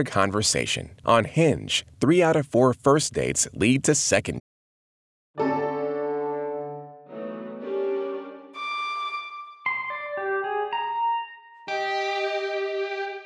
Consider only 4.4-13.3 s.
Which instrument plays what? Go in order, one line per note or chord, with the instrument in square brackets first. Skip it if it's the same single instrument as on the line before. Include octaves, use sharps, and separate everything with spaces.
[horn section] D3 [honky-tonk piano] C#4 A4 D5
[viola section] E3 F#3 A3 B3 D#4
G3 C#4 D4 G4 A#4 D5
[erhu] D6
[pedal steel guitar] C6
D5
G4
G#4
A#5
[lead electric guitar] G4 [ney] D#5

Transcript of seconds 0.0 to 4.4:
conversation. On Hinge, three out of four first dates lead to second